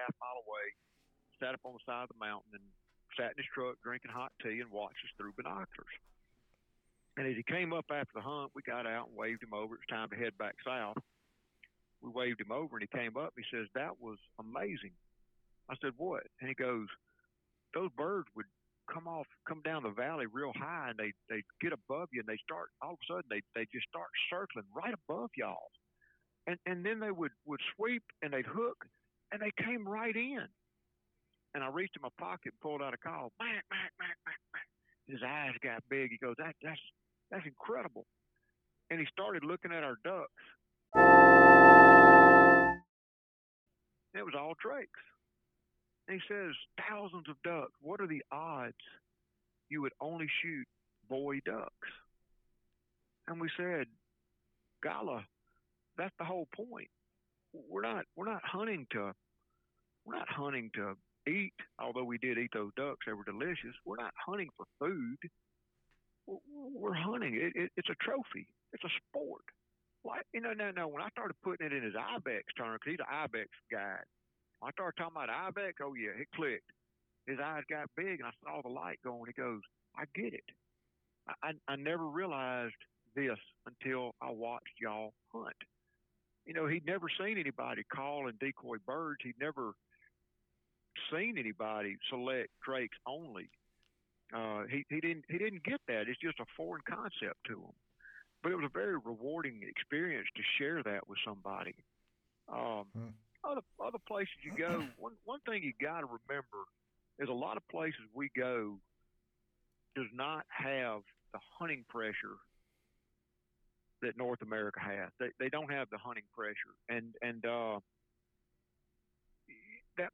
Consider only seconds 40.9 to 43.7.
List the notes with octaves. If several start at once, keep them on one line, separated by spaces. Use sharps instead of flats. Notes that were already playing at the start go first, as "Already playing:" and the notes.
C2 F3 C#4 E5 A5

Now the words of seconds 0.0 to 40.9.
half mile away, sat up on the side of the mountain, and sat in his truck drinking hot tea and watched us through binoculars. And as he came up after the hunt, we got out and waved him over. It's time to head back south. We waved him over, and he came up. He says, "That was amazing." I said, "What?" And he goes, "Those birds would come off, come down the valley real high, and they they get above you, and they start all of a sudden they they just start circling right above y'all, and and then they would would sweep and they'd hook, and they came right in." And I reached in my pocket and pulled out a call. Mac, mac, mac, mac, mac. His eyes got big. He goes, "That that's that's incredible." And he started looking at our ducks.